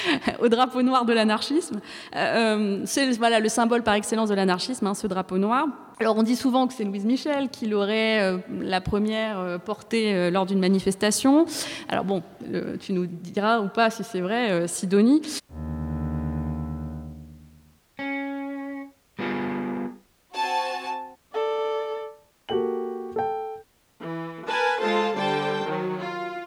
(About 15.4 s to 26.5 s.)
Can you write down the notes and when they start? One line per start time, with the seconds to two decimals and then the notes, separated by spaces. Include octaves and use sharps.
15.52 D#2 D3
17.99 C#4
19.19 G3 B3 F4 G#4
20.34 C4 F#4 G#5 A5
21.33 A4 D5
22.49 A#3 F#4 G4 A4 G5 F#7
23.16 A4 G5
24.00 E3
24.46 A#4 B4 G#5 A5
24.80 G#3 F4 A4 C5 A5
25.15 D3 G3 C5 G5 A5
25.65 D#3 F#3
26.00 F4